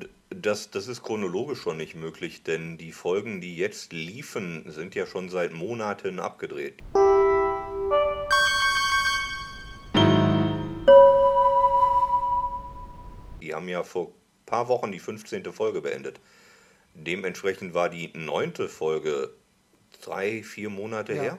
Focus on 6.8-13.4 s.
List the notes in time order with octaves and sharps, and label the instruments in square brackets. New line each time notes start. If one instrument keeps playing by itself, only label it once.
[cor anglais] E4 [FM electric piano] G4
[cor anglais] D5
[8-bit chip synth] C#6 G6
[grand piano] G#2 D#3 F#3 E4 G7
[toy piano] C#5 [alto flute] B5